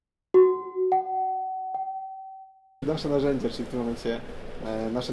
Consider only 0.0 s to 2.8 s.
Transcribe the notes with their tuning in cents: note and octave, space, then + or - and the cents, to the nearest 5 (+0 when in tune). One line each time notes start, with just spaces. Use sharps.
F#4 +10
F#5 +30
G5 -35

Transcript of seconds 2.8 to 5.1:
nasze narzędzia, czyli w tym momencie e, nasze